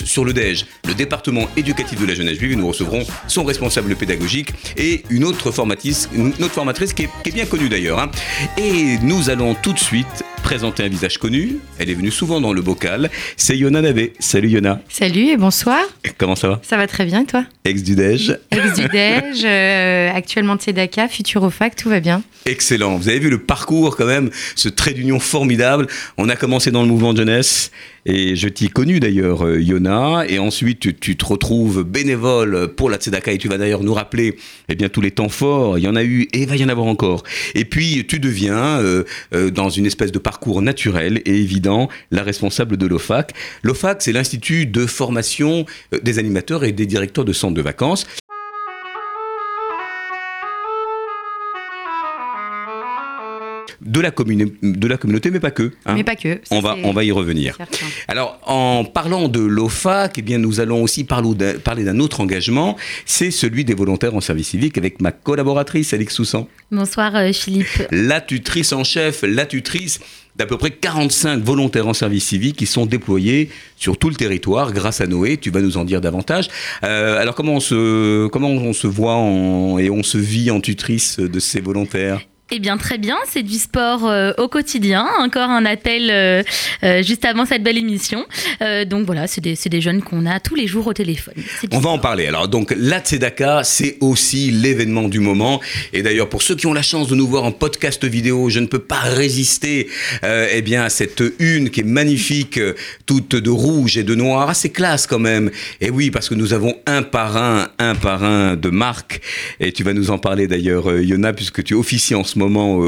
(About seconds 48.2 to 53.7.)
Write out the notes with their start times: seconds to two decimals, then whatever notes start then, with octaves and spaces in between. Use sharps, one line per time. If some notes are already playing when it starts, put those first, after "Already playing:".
48.30 G#4
48.51 G#4
48.67 F#4
48.83 F#4
48.95 A4
48.99 G#4
49.15 A4
49.37 G#4
49.57 A4
49.70 E4
49.79 F#4
50.11 F#4
50.43 G#4
50.64 A4
50.85 A4
51.06 G#4
51.22 G#4
51.38 G#4
51.54 F#4
51.70 F#4
51.86 E4
52.02 D#4
52.18 B3
52.34 G#3
52.50 G#3
52.66 A3
52.82 B3
52.97 C#4
53.19 A3
53.40 A3